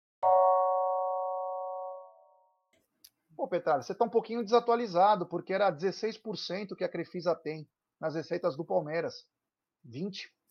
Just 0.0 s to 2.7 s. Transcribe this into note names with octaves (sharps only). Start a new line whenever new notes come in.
C#5 D5 E5 F#5 A#5 C#6